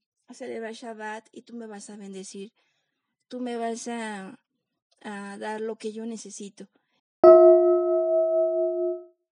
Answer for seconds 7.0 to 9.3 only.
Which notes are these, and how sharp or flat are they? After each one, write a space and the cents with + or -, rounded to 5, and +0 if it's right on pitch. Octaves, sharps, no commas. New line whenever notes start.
F4 +20 E5 -35